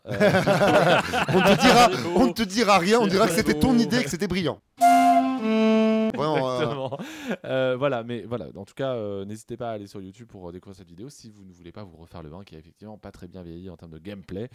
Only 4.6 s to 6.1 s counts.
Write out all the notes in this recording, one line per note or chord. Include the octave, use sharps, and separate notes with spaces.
C4 F5
A3